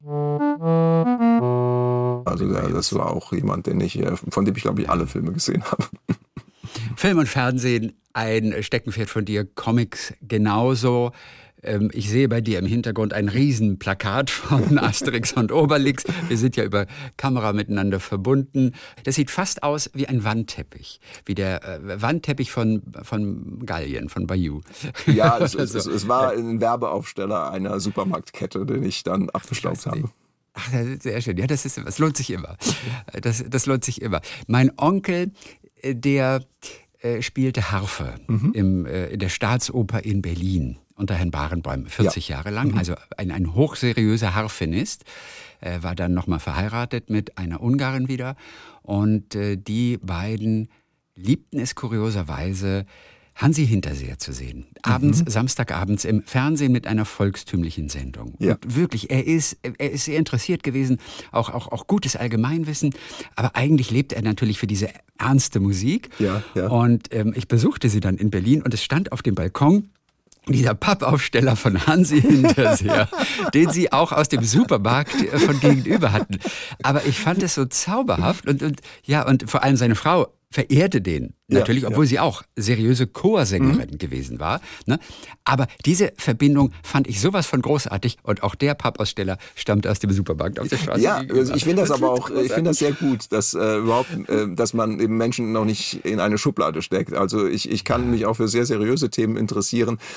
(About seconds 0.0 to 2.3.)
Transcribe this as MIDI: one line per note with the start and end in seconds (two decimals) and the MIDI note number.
0.03 0.36 50
0.39 0.52 62
0.58 1.03 52
1.04 1.14 59
1.19 1.39 58
1.40 2.20 47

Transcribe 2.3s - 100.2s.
Also, das war auch jemand, den ich, äh, von dem ich, glaube ich, alle Filme gesehen habe. Film und Fernsehen, ein Steckenpferd von dir, Comics genauso. Ähm, ich sehe bei dir im Hintergrund ein Riesenplakat von Asterix und Obelix. Wir sind ja über Kamera miteinander verbunden. Das sieht fast aus wie ein Wandteppich, wie der äh, Wandteppich von, von Gallien, von Bayou. Ja, es, es, es, es war ein Werbeaufsteller einer Supermarktkette, den ich dann abgestaubt habe. Ach, sehr schön. Ja, das ist, das lohnt sich immer. Das, das lohnt sich immer. Mein Onkel, äh, der äh, spielte Harfe mhm. im, äh, in der Staatsoper in Berlin unter Herrn Barenbäum, 40 ja. Jahre lang. Mhm. Also ein, ein hochseriöser Harfenist. Er war dann nochmal verheiratet mit einer Ungarin wieder. Und äh, die beiden liebten es kurioserweise, Hansi Hinterseher zu sehen. Abends, mhm. Samstagabends im Fernsehen mit einer volkstümlichen Sendung. Ja. Und wirklich, er ist, er ist sehr interessiert gewesen, auch, auch, auch gutes Allgemeinwissen. Aber eigentlich lebt er natürlich für diese ernste Musik. Ja, ja. Und ähm, ich besuchte sie dann in Berlin und es stand auf dem Balkon dieser Pappaufsteller von Hansi Hinterseher, den sie auch aus dem Supermarkt äh, von gegenüber hatten. Aber ich fand es so zauberhaft und, und ja, und vor allem seine Frau verehrte den natürlich, ja, obwohl ja. sie auch seriöse Chorsängerin mhm. gewesen war. Ne? Aber diese Verbindung fand ich sowas von großartig und auch der Pappaussteller stammt aus dem Supermarkt auf der Straße. Ja, also ich finde das, das aber auch, großartig. ich finde das sehr gut, dass äh, überhaupt, äh, dass man eben Menschen noch nicht in eine Schublade steckt. Also ich, ich kann mich auch für sehr seriöse Themen interessieren